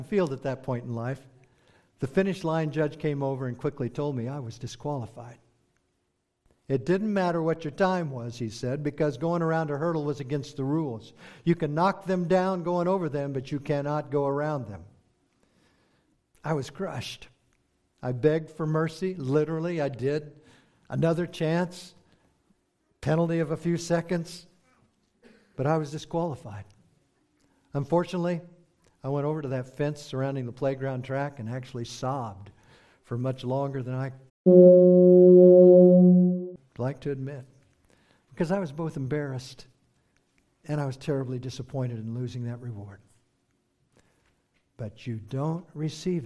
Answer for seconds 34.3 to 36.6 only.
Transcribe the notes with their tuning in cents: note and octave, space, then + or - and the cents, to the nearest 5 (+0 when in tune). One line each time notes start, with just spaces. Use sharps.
F#3 -45